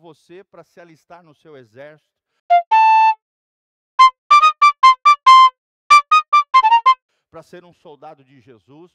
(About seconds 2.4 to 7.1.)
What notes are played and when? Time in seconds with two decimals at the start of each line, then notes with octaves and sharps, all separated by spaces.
2.50 F5
2.71 A5
3.99 C6
4.31 D6
4.41 D#6
4.62 D6
4.83 C6
5.05 D6
5.26 C6
5.90 D6
6.11 D#6
6.33 D6
6.54 C6
6.63 A5
6.70 A#5
6.86 C6